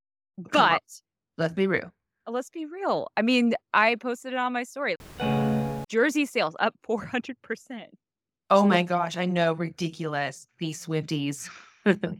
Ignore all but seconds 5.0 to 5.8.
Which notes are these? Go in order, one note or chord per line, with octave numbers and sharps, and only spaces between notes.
C#3 A3 B4 D#5 F#5 G#5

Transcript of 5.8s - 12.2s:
Jersey sales up 400%. Oh my gosh, I know, ridiculous. These Swifties.